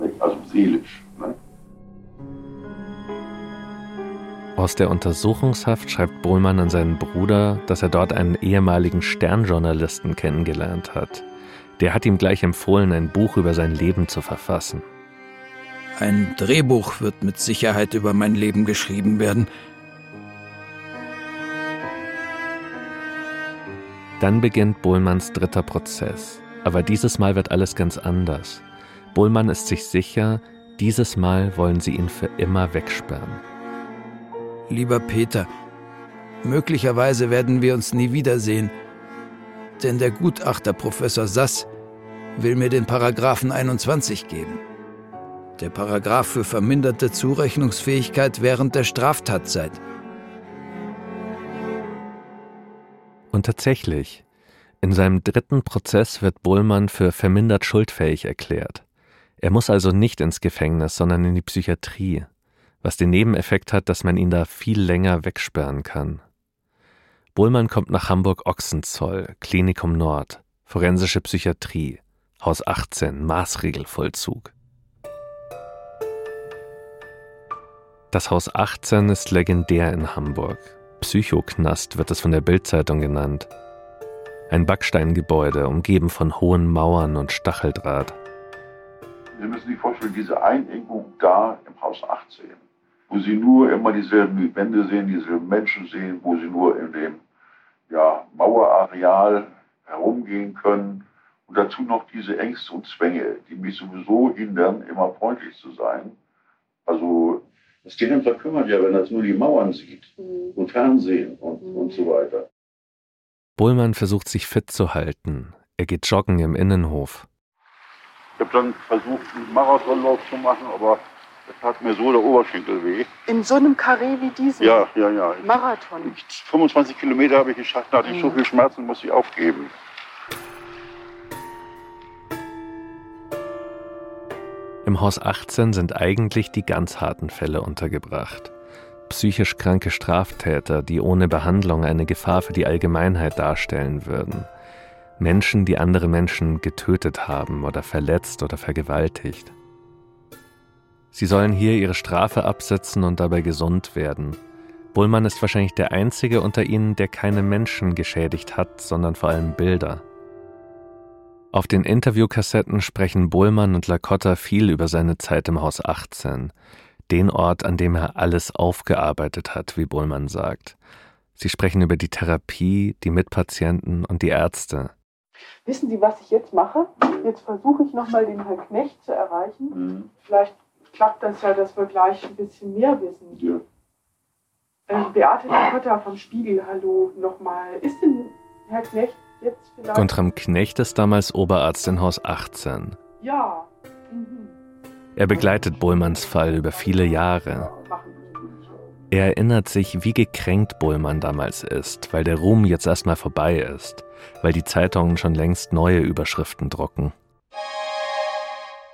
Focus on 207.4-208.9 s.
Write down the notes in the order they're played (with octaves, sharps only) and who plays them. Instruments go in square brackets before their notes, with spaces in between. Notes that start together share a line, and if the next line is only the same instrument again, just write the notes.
[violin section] C#5 D#5 G5 G#5 C6